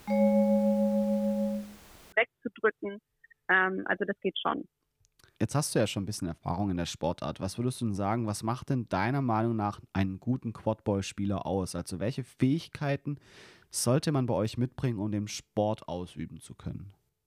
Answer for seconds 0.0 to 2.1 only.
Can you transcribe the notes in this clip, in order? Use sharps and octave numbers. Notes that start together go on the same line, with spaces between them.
G#3 C#5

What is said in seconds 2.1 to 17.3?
wegzudrücken. Ähm, also das geht schon. Jetzt hast du ja schon ein bisschen Erfahrung in der Sportart. Was würdest du denn sagen, was macht denn deiner Meinung nach einen guten Quadball-Spieler aus? Also welche Fähigkeiten sollte man bei euch mitbringen, um den Sport ausüben zu können?